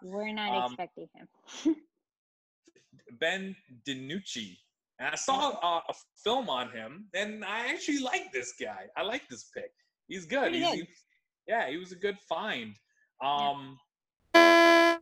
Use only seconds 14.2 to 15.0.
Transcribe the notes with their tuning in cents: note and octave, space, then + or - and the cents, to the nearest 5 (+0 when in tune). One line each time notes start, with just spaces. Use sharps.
E4 +35